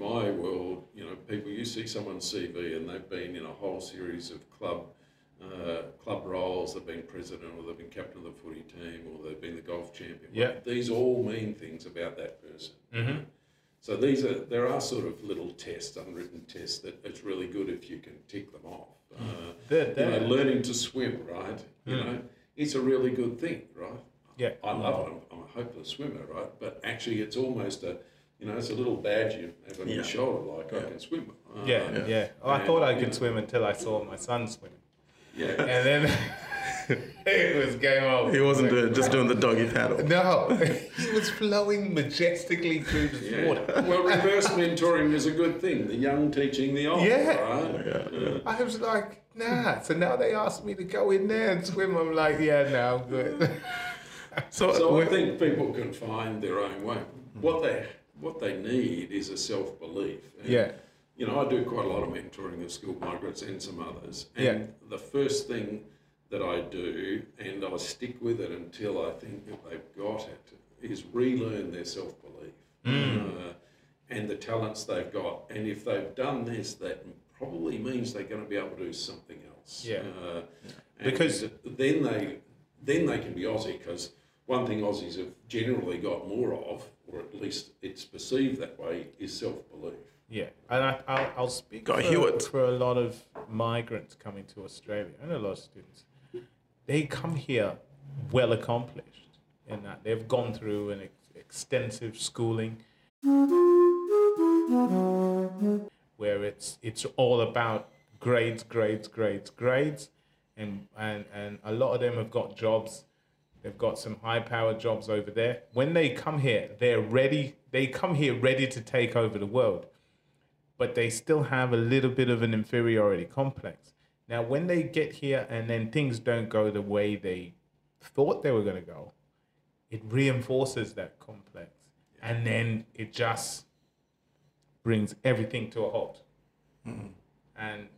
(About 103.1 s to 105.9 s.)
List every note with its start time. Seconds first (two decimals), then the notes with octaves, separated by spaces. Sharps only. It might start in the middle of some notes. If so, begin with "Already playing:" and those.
103.24 C#4
103.50 F4
104.09 G#4
104.38 E4
104.68 B3
104.88 F#3
105.59 G#3